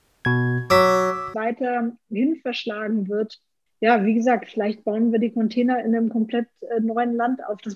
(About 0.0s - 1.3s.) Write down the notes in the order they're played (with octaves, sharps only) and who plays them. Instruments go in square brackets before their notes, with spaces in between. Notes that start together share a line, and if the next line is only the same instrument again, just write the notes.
[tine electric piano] B2 G#6
[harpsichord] F#3 [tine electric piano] D6 E6 B6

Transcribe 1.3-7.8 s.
weiter hin verschlagen wird. Ja, wie gesagt, vielleicht bauen wir die Container in einem komplett äh, neuen Land auf. Das